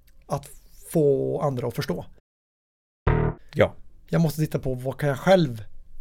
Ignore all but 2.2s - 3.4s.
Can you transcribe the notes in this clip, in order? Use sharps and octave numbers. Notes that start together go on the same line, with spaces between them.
D#1